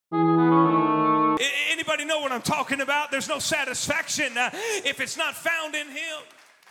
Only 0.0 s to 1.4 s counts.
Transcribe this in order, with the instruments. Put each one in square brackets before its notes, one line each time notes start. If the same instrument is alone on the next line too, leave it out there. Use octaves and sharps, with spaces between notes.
[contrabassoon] E3 [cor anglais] G#4
[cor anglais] G#4
B3
C#4
[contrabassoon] D#3 [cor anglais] A3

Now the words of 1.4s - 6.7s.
anybody know what I'm talking about? There's no satisfaction uh, if it's not found in Him.